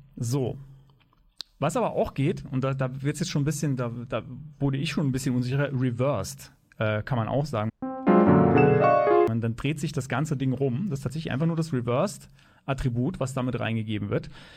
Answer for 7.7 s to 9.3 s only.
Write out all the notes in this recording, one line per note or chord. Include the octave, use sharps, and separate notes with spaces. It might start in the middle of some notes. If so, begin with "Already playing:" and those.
C4
F#3 G#3 C4 D4 F4
F#2 A#2 D3 F#3
B2 D3 G#4 F#5 E7
D5 D#5 F5 F#5 C#6
F4 G#4